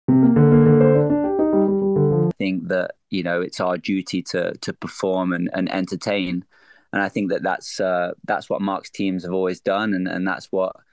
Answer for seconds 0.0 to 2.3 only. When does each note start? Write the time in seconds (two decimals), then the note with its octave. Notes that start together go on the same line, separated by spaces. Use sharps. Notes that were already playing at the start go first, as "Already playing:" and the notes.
0.08 C3
0.22 A#3
0.36 D3
0.52 A#3
0.66 D3
0.80 C5
0.95 D4
1.10 D4
1.24 G4
1.39 D#4
1.53 G3
1.68 G3
1.82 G3
1.96 D3
2.11 F3